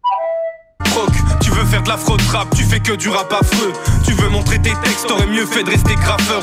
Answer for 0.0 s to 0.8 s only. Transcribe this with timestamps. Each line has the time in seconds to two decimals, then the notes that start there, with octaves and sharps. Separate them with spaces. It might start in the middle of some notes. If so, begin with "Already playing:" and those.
0.04 B5
0.10 G5
0.16 E5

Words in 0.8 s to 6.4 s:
proc. Tu veux faire de la fraude rap, tu fais que du rap affreux. Tu veux montrer tes textes, t'aurais mieux fait de rester graffeur.